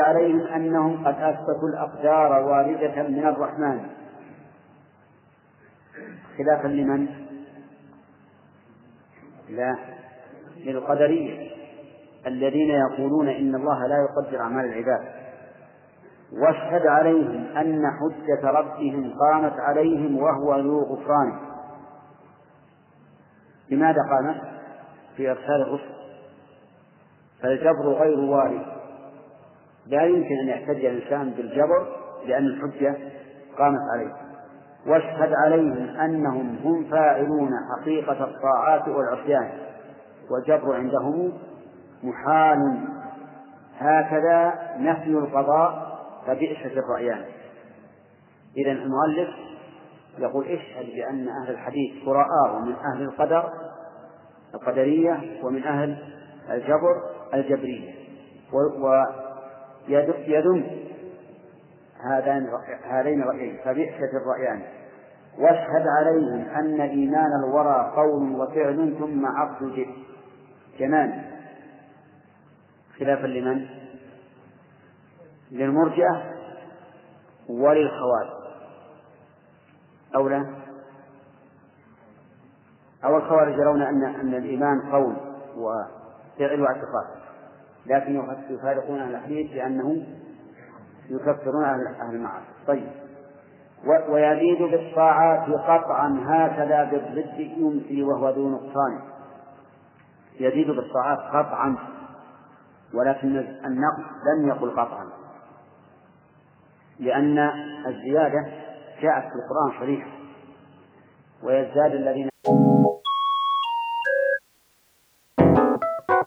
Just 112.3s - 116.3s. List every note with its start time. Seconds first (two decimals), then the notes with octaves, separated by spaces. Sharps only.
112.47 C#3 E3 G#3 A#3 C4 C#4
113.05 C#6
113.63 A#5
114.05 C5 C#5
115.38 F#2 C#3 E3 F#3 C4 D#4
115.55 B3 C4 D4 G#4 A4
115.82 E5
116.09 F#4 B4 C5 F#5 G5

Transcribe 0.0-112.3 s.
عليهم أنهم قد أثبتوا الأقدار واردة من الرحمن. خلافا لمن؟ لا. للقدرية الذين يقولون إن الله لا يقدر أعمال العباد. واشهد عليهم أن حجة ربهم قامت عليهم وهو ذو غفران. لماذا قامت؟ في إرسال الرسل. فالجبر غير وارد. لا يمكن أن يحتج الإنسان بالجبر لأن الحجة قامت عليه. واشهد عليهم أنهم هم فاعلون حقيقة الطاعات والعصيان. والجبر عندهم محال. هكذا نفي القضاء فبئست الرأيان. إذا المؤلف يقول اشهد بأن أهل الحديث براء من أهل القدر القدرية ومن أهل الجبر الجبرية. ويذم هذان هذين الرأيين. فبئست الرأيان. واشهد عليهم أن إيمان الورى قول وفعل ثم عقد جنان. خلافا لمن؟ للمرجئة وللخوارج. أو لا؟ أو الخوارج يرون أن أن الإيمان قول وفعل واعتقاد. لكن يفارقون أهل الحديث لأنه يكفرون أهل المعاصي. طيب. ويزيد بالطاعات قطعا هكذا بالضد يمسي وهو ذو نقصان. يزيد بالطاعات قطعا ولكن النقص لم يقل قطعا. لأن الزيادة جاءت في القرآن صريحة ويزداد الذين